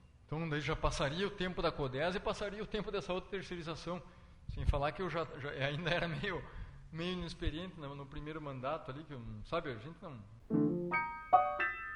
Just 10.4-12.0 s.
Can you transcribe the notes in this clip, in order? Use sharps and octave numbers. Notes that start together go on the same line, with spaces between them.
D3 E3 A3
F3
A#5 D#6 G6 C#7
D5 F#5 C#6 D#6
E6 G6 A6 B6 E7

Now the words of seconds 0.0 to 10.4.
Então daí já passaria o tempo da Codesa e passaria o tempo dessa outra terceirização. Sem falar que eu já, já ainda era meio, meio inexperiente no, no, primeiro mandato ali, que eu, sabe, a gente não